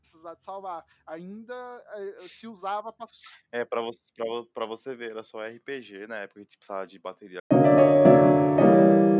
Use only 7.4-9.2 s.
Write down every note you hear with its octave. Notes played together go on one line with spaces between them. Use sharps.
D3 F#3 A#3 C#5 D#5
D5 E5
C#5 D#5
D3 F#3 A#3 D5 E5
E3 G3 A#3 C#5 D#5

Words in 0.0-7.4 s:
precisar de salvar. Ainda eh, se usava pra É, pra você, pra, pra você ver, era só RPG na época que tipo, precisava de bateria.